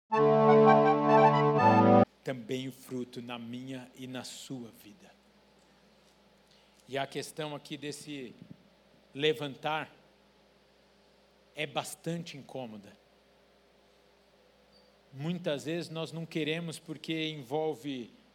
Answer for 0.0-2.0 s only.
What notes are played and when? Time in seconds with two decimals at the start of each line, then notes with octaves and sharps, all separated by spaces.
0.12 A3 A5
0.17 D3
0.48 F#5
0.67 G5
0.84 G5
1.08 A5
1.17 G5
1.24 A5
1.33 B5
1.57 A2 G3 B3 A5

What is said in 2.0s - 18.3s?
também o fruto na minha e na sua vida. E a questão aqui desse levantar é bastante incômoda. Muitas vezes nós não queremos porque envolve